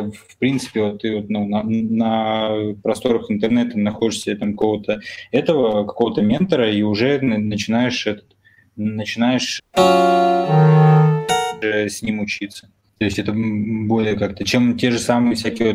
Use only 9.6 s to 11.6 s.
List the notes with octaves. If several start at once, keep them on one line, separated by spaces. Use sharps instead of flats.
F#3 C#4 F4
D#3 A4
A#4 F#5